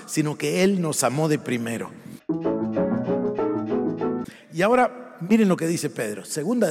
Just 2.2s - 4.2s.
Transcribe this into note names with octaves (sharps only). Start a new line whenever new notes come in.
E3
A3 C#4 E4
A2
F#3 C#4 G#4
B2
F#3 C#4 G#4
G#3
D#4 A4
A2
G#3 B3 F#4
E3
B3 F#4 A4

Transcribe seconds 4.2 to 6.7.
Y ahora miren lo que dice Pedro. Segunda